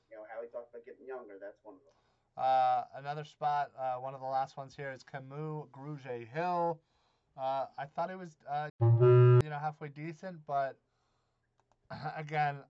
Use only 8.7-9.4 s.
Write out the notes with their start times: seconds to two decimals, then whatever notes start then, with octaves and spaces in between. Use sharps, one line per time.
8.81 A#2
9.00 B2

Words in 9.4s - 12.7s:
you know, halfway decent, but again,